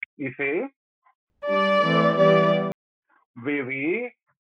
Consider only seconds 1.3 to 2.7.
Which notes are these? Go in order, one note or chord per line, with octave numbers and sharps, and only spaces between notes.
G3 D4 D5
E3 A3 C4
E3 G3 B3 D5